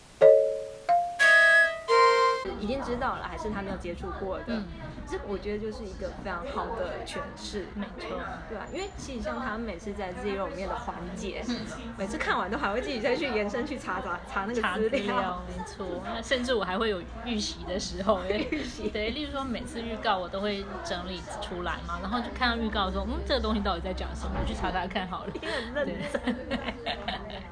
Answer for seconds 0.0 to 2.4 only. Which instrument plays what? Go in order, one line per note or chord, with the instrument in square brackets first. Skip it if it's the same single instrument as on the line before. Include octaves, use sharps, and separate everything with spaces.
[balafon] A4 C#5 D#5
F5
[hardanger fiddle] D#5 E5 [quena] G#6
[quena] A#4 [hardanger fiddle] C5 C6